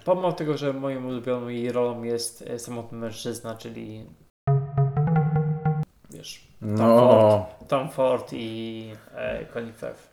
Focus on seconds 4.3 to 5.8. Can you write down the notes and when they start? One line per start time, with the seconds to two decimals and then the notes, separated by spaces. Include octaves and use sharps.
4.47 C#3
4.78 C#3
4.97 D3
5.07 E3
5.16 D#3
5.36 D#3
5.65 D#3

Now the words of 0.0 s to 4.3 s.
Pomimo tego, że moją ulubioną jej rolą jest e, samotny mężczyzna, czyli